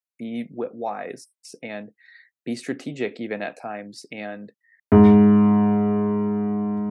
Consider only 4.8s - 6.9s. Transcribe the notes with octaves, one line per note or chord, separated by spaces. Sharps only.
G#2